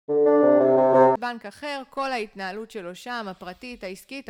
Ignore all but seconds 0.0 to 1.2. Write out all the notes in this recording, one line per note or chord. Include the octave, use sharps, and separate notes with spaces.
D3
D4
C3
C3
C3
C3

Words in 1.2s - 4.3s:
בנק אחר, כל ההתנהלות שלו שם, הפרטית, העסקית,